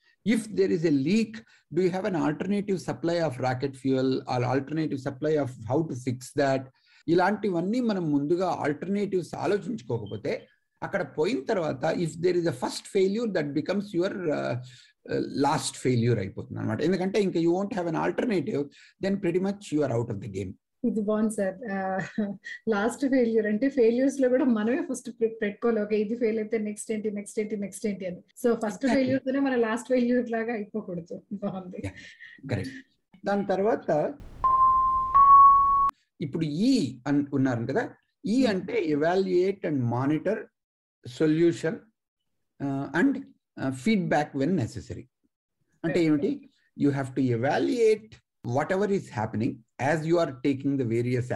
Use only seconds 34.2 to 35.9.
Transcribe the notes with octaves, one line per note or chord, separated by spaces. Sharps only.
C6
C#6